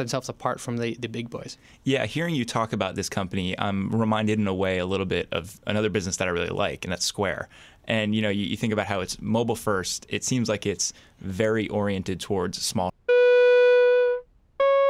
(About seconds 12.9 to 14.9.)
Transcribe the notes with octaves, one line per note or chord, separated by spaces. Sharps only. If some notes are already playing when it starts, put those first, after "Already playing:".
B4
C#5